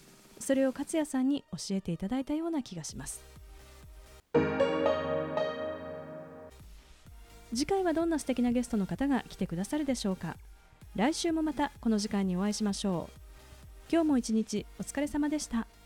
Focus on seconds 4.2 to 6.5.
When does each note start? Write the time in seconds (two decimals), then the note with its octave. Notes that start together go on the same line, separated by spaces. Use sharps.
4.34 F2 D#3 G#3 A#4
4.60 C#5
4.86 D#5
5.37 D#5